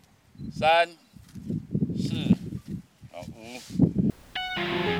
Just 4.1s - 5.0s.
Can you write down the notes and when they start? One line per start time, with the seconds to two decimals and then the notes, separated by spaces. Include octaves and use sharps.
4.36 F#5
4.57 E2 G2 F4
4.70 B2 F3
4.86 F2 G#4